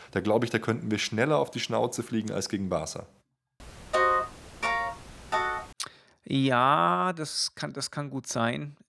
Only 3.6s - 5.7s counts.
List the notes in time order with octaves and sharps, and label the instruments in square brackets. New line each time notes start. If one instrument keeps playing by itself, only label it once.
[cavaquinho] D#4 F#4 C5 D#5
A#4 C#5 F5 A#5
F#4 A4 D#5 F#5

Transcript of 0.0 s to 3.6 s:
Da glaube ich, da könnten wir schneller auf die Schnauze fliegen als gegen Barca.